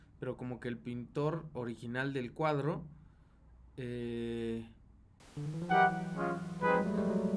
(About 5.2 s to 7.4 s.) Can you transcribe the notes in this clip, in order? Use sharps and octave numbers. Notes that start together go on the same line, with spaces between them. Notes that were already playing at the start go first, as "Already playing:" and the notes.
D3
D#3
E3
F3
E3 F#3 E4 G4 A#4 D#5 F#5
G#3 C#4 F4
F3 G3 C4 D#4 G#4 B4
F#3 G#3
G3 A3
G#3
G3 A3
F#3 G#3